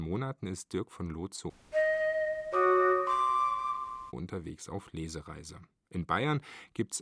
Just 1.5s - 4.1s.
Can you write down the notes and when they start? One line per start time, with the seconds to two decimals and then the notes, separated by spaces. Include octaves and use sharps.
1.73 D#5
2.53 F#4 C#5 D6 D#6
3.07 C6 D6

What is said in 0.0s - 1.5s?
Monaten ist Dirk von Lotzo